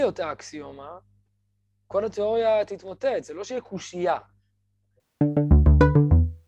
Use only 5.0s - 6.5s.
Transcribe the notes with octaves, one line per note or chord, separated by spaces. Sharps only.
D3
D3
D2
D2
D3 B4
D3
E2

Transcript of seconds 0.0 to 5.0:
אותה אקסיומה, כל התיאוריה תתמוטט, זה לא שיהיה קושייה.